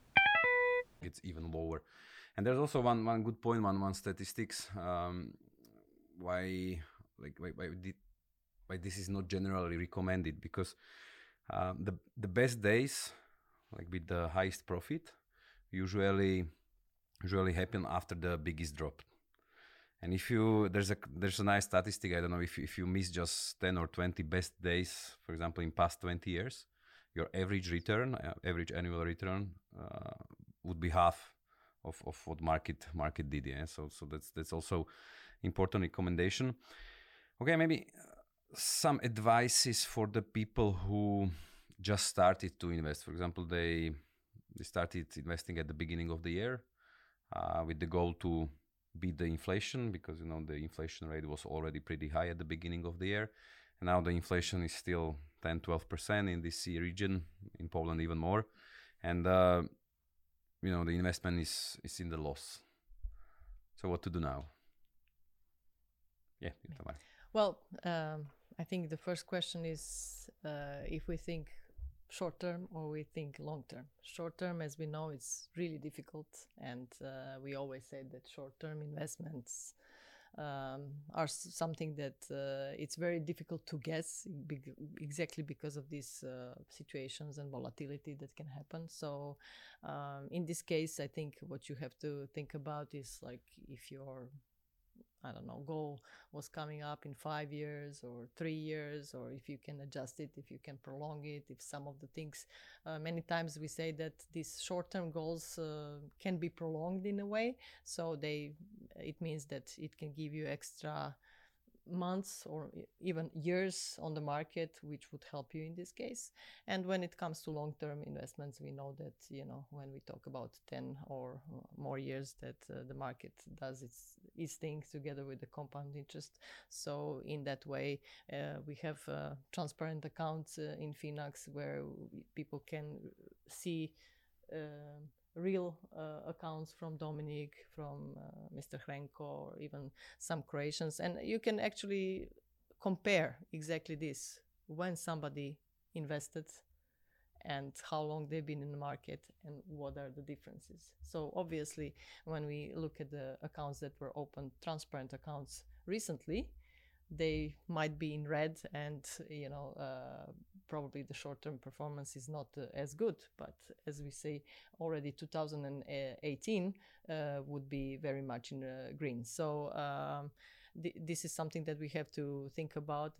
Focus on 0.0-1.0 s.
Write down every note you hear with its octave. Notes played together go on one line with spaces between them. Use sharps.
G5
G#5
E5
B4